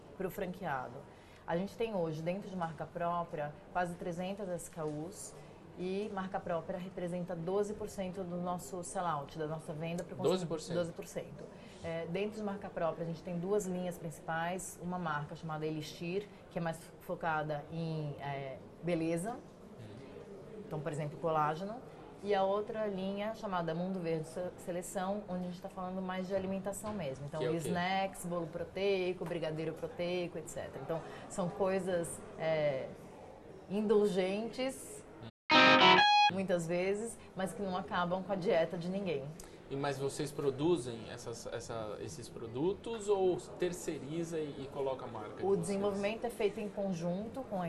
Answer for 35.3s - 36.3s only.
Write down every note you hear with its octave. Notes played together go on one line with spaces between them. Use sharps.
C4 D#4
F#3 E4
G#5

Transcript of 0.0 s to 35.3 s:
para o franqueado. A gente tem hoje, dentro de marca própria, quase 300 SKUs e marca própria representa 12% do nosso sellout, da nossa venda para o consumidor. 12%? 12%. É, dentro de marca própria, a gente tem duas linhas principais. Uma marca chamada Elixir, que é mais focada em é, beleza, então, por exemplo, colágeno. E a outra linha chamada Mundo Verde Se- Seleção, onde a gente está falando mais de alimentação mesmo. Então, é snacks, bolo proteico, brigadeiro proteico, etc. Então, são coisas é, indulgentes, Hum.